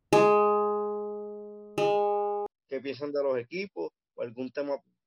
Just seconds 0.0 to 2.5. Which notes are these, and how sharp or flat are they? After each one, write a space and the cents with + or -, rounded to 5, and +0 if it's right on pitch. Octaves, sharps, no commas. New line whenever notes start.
G#3 +5
G#3 -20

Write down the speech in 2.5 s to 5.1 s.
que piensan de los equipos, o algún tema